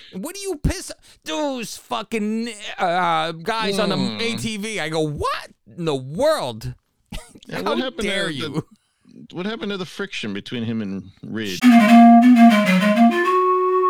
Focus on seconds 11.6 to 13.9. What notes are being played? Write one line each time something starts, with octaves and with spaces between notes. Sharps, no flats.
B3
A#3
G#3
A#3
B3
A#3
G#3
F#3
G#3
A#3
F4
F#4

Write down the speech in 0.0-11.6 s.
What do you piss? Those fucking uh, guys on the ATV. I go. What in the world? Yeah, How what happened dare to you? The, what happened to the friction between him and Ridge?